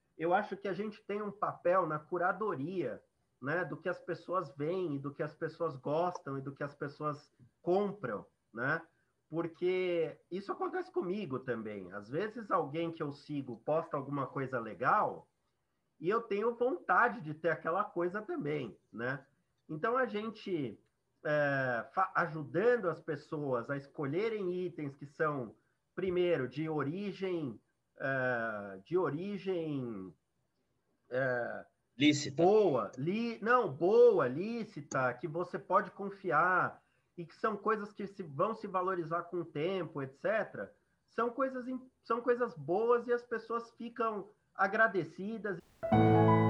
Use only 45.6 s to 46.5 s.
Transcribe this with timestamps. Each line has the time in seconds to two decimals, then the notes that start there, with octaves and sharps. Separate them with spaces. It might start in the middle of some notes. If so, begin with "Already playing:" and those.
45.83 E5
45.92 A2 E3 A3 F#5
46.15 G#5
46.28 B5